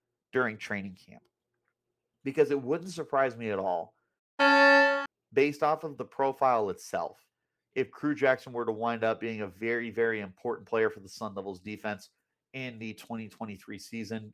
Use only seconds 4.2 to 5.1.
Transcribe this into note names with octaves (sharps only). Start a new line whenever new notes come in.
C#4 A5